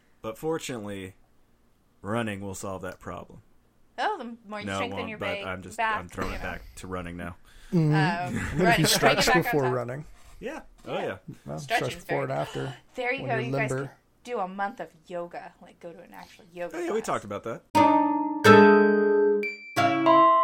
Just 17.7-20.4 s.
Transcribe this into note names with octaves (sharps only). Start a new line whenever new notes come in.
D4 D#4
G#3 D4 G#4 A4 E5 G6
D7
C#3 E4 F5
E5 B5 C6